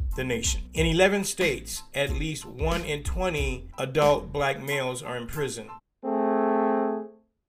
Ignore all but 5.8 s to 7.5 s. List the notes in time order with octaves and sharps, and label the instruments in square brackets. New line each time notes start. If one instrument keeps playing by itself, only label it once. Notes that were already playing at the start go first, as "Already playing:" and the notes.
[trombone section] A3 C4 G#4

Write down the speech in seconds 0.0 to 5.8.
the nation. In 11 states, at least 1 in 20 adult black males are in prison.